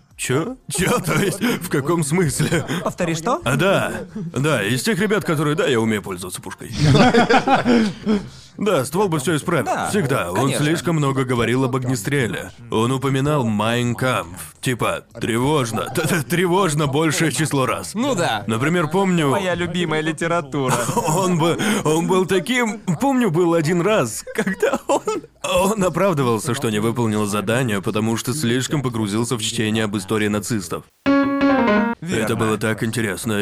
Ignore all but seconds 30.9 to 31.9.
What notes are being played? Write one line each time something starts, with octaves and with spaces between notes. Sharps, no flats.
C#4
C#4
C#4
C4
A#3
G#3
A#3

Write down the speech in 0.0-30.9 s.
Чё? Чё? То есть, в каком смысле? Повтори, что? А, да. Да, из тех ребят, которые, да, я умею пользоваться пушкой. Да, ствол бы все исправил. Да, Всегда. Он конечно. слишком много говорил об огнестреле. Он упоминал Майнкамф. Типа, тревожно. Тревожно большее число раз. Ну да. Например, помню... Моя любимая литература. Он бы, он был таким... Помню, был один раз, когда он... Он оправдывался, что не выполнил задание, потому что слишком погрузился в чтение об истории нацистов.